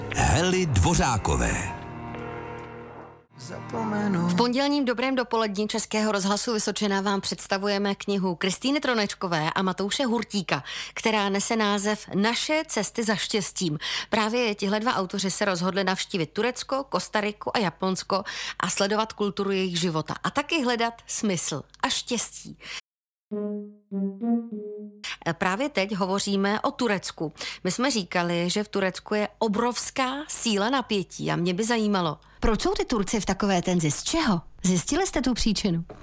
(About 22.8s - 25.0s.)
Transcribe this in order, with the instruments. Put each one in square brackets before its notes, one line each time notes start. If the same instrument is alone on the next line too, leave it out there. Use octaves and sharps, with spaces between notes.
[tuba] G#3
G3
A#3
G#3